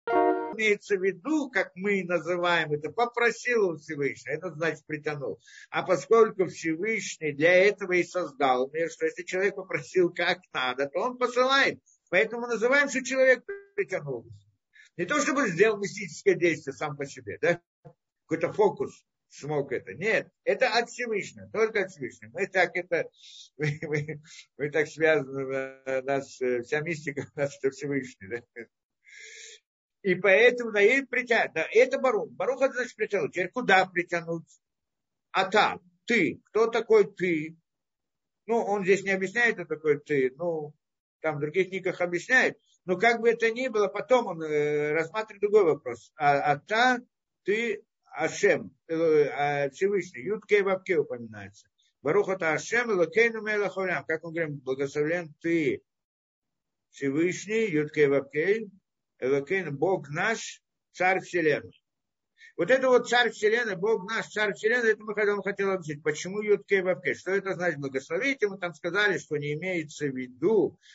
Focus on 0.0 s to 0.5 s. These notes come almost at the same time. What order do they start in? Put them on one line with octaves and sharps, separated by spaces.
A#4 F5 F#4 D#4